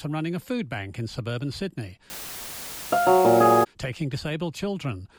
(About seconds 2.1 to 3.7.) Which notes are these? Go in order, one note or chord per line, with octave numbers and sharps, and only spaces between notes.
F5
F#3
A#2
G#4